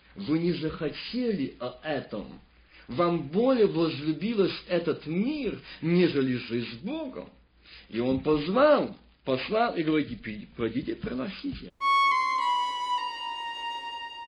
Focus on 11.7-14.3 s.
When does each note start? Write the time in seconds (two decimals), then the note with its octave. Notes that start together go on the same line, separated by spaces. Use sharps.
11.82 C#6
12.11 C6
12.41 B5
12.98 A#5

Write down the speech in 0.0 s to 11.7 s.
Вы не захотели о этом. Вам более возлюбилось этот мир, нежели жизнь с Богом. И Он позвал, послал и говорит, пойдите, приносите.